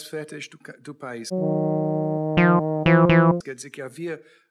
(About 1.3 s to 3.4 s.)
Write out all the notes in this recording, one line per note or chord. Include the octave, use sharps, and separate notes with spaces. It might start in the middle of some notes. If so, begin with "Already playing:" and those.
Already playing: F#3
D#3
F3
E3 F3
E3